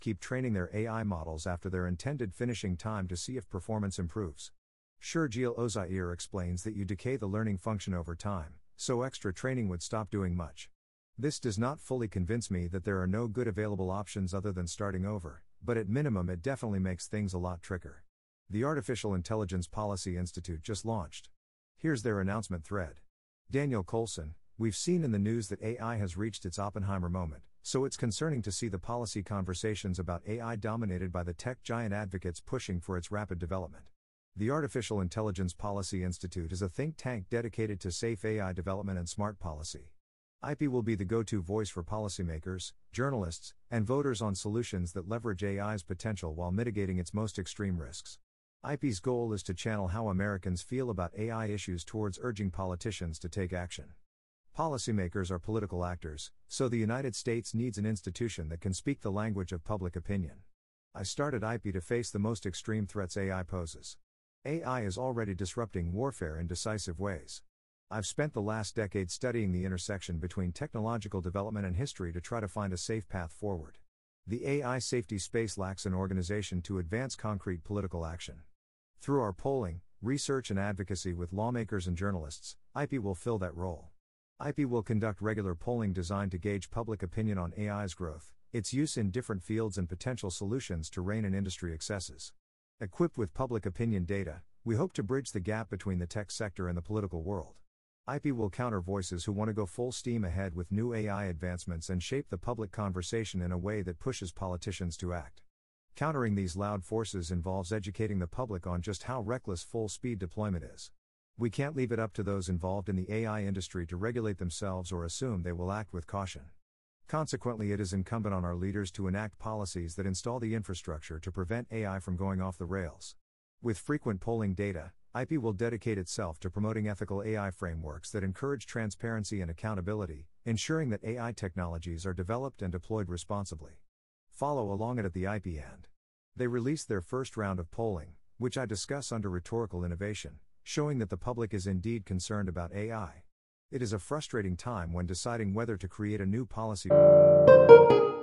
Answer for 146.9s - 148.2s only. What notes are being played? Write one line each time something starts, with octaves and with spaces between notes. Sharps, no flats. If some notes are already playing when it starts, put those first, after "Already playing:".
Already playing: F2 D3 G3
C5
A#4
G#4